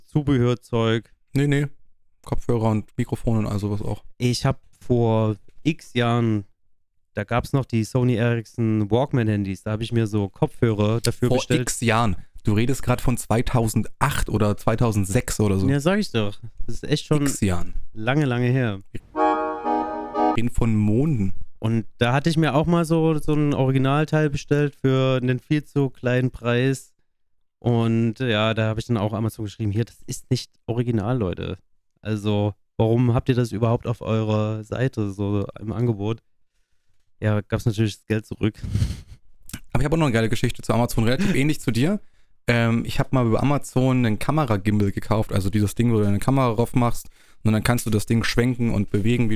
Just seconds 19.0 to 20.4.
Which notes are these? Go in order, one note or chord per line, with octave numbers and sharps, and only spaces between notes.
D#4 F#4 A#4 D#5 G#5
B3 D#4 G#4 D5
B3 D#4 G#4 D5